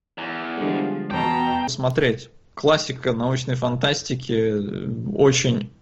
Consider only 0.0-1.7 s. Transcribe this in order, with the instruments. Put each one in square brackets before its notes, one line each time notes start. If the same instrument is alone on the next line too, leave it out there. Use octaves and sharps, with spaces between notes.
[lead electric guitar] E2
[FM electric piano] D3 G3 G#3 [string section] F3
[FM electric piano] E2 [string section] B2 [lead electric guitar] G5 [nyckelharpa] A5 A#5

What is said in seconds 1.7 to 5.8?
смотреть классика научной фантастики, очень,